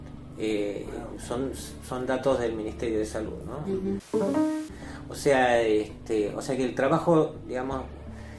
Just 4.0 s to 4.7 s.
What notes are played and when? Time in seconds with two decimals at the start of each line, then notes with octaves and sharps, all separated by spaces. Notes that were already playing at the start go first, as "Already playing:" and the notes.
4.14 A3
4.20 G3
4.27 C#4
4.34 D#4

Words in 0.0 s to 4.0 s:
Eh, son, son datos del Ministerio de Salud, ¿no?